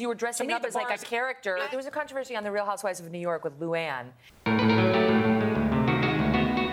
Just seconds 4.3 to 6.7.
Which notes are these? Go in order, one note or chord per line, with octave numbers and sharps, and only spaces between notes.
A2 A#4
B4
A2
A#4
F#3
A3 G4
A2
A2
G#3
D2
C3
D#3 F#4
G#3 F#4
D2
B3 F#4
F#4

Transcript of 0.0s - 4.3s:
you were dressing up as like a character. There was a controversy on the Real Housewives of New York with Luann,